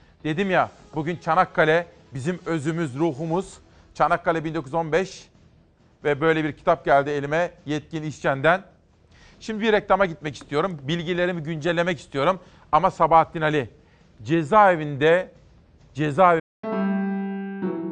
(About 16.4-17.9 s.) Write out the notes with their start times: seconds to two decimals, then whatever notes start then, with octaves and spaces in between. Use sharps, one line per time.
16.63 A3
16.72 G3
17.62 F#3
17.65 E3